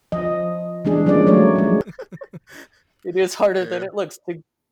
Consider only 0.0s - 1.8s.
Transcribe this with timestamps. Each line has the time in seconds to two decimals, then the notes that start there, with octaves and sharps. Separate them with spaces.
0.12 F3 D#5
0.85 E3 G#3 D4 G#4
1.06 F3 G3 G#3 A#3 C#4 D5
1.27 F#3 A3 C#5 D5
1.55 F3 G#3